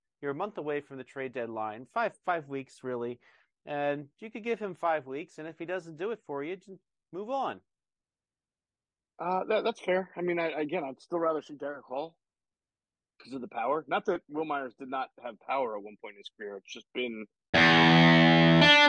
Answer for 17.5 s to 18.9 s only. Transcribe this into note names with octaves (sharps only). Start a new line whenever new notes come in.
E2
D4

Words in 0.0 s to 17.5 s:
you're a month away from the trade deadline, five five weeks really, and you could give him five weeks, and if he doesn't do it for you, just move on. Uh, that, that's fair. I mean, I, again, I'd still rather see Darick Hall because of the power. Not that Wil Myers did not have power at one point in his career. It's just been